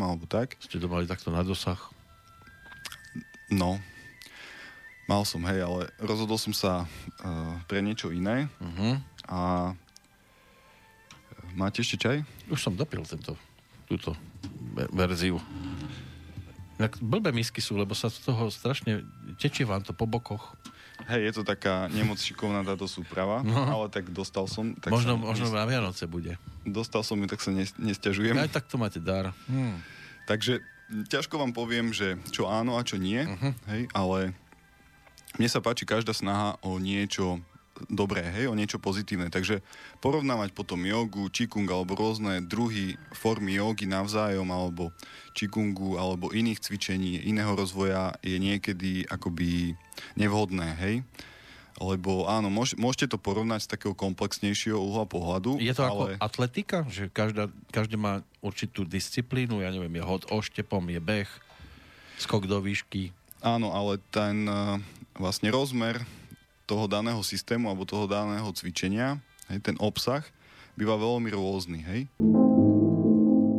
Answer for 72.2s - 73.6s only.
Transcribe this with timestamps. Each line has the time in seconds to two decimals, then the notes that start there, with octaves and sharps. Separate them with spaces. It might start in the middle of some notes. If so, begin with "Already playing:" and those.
Already playing: G#2 E3 A3
72.34 C4
72.57 G#2
72.80 E3
73.04 A3
73.26 C4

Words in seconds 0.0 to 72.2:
alebo tak. Ste to mali takto na dosah? No, mal som, hej, ale rozhodol som sa uh, pre niečo iné uh-huh. a máte ešte čaj? Už som dopil tento, túto verziu. Tak blbé misky sú, lebo sa z toho strašne tečie vám to po bokoch. Hej, je to taká nemoc šikovná táto súprava, no. ale tak dostal som... Tak možno, som, možno na Vianoce bude. Dostal som ju, tak sa nestiažujem. Aj tak to máte dar. Hmm. Takže ťažko vám poviem, že čo áno a čo nie, uh-huh. hej, ale mne sa páči každá snaha o niečo dobré, hej, o niečo pozitívne. Takže porovnávať potom jogu, čikung alebo rôzne druhy formy jogy navzájom alebo čikungu alebo iných cvičení, iného rozvoja je niekedy akoby nevhodné, hej. Lebo áno, môž, môžete to porovnať z takého komplexnejšieho uhla pohľadu. Je to ale... ako atletika, že každá, každý má určitú disciplínu, ja neviem, je hod oštepom, je beh, skok do výšky. Áno, ale ten uh, vlastne rozmer toho daného systému alebo toho daného cvičenia, hej, ten obsah býva veľmi rôzny, hej.